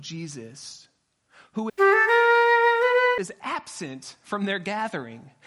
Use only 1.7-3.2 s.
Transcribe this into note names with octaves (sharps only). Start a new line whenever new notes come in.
G4
A4
A#4
B4